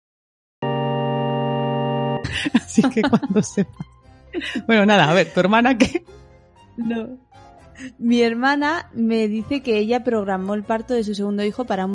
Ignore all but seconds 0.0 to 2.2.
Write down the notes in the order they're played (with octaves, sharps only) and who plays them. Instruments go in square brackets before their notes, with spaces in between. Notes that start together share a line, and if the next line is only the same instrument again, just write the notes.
[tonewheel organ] C#3 A#3 G4 D5 A#5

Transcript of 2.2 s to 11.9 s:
Así que cuando sepa. Bueno, nada, a ver, tu hermana que No. Mi hermana me dice que ella programó el parto de su segundo hijo para un